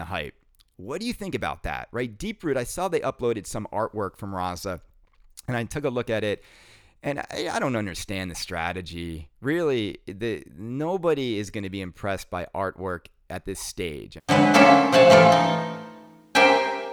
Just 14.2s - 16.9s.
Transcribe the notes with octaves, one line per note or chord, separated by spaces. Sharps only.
D3 F#3 G#3 B4
F#3 A#3 C#4 F4 A4 E5
F3 A3 F#5 G#5 A5
E3 A3 F4 A4
D#4
G4 A#4 C5 E5 G5 G#5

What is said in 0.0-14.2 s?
hype. What do you think about that? Right? Deeproot, I saw they uploaded some artwork from Raza and I took a look at it and I, I, don't understand the strategy. Really, the nobody is going to be impressed by artwork at this stage. I